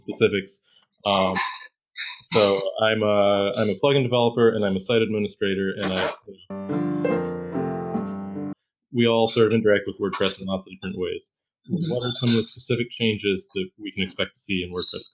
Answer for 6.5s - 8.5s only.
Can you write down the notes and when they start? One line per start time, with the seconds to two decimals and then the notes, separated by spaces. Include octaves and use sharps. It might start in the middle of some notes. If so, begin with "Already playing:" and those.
Already playing: G2 D5
6.69 D3 F3
7.05 C5
7.10 F2 A#4
7.52 C3 F3 A3
7.94 G2
8.35 D3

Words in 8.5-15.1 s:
we all sort of interact with WordPress in lots of different ways. What are some of the specific changes that we can expect to see in WordPress